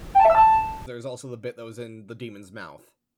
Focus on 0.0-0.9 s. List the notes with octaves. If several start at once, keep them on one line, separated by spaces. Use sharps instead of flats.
G5
A5
E5
E6
A5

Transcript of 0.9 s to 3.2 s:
there's also the bit that was in the demon's mouth.